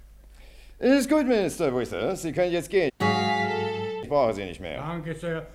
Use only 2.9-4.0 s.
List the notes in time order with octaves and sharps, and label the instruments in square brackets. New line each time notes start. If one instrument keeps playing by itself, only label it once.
[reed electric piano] G#2 F#3 [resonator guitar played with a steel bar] F#4 G#4 C#5 [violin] F5 B6
[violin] A4